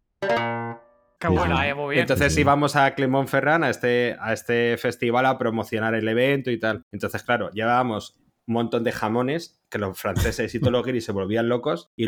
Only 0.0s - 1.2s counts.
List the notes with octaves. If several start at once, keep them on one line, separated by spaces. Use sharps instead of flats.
G3
A#3
A#2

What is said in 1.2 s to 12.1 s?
Qué Sí, buena, sí. eh, muy bien. Entonces Sí. íbamos a Clermont Ferrand, a este, a este festival, a promocionar el evento y tal. Entonces, claro, llevábamos un montón de jamones que los franceses y todos los guiris se volvían locos y